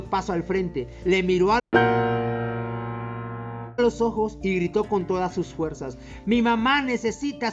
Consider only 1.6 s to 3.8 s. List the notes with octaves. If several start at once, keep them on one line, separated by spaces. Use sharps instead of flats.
B1 A#2 A#4 F#5 G6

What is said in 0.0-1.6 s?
paso al frente, le miró a